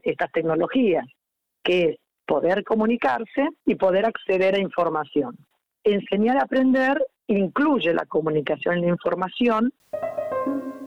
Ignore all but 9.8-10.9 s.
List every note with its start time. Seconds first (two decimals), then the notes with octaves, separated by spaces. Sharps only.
9.93 D#5
10.03 E5
10.17 D#5
10.32 C5
10.46 C#4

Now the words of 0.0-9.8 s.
estas tecnologías, que es poder comunicarse y poder acceder a información. Enseñar a aprender incluye la comunicación y la información,